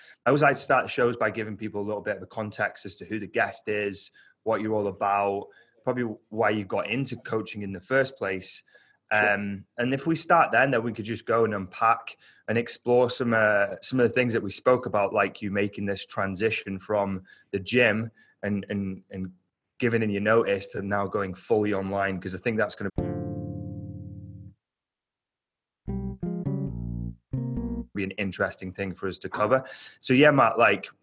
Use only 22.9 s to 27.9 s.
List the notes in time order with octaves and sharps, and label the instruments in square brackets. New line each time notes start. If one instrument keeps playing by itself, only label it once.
[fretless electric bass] F#2 A2 D3 F3
[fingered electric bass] B1 G3
F3 G#3
C#3 F#3 G3
A#1
C3 A#3
B1 B2 A#3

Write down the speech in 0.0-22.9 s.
I always like to start the shows by giving people a little bit of a context as to who the guest is, what you're all about, probably why you got into coaching in the first place. Um, and if we start then, then we could just go and unpack and explore some uh, some of the things that we spoke about, like you making this transition from the gym and and and giving in your notice to now going fully online because I think that's going to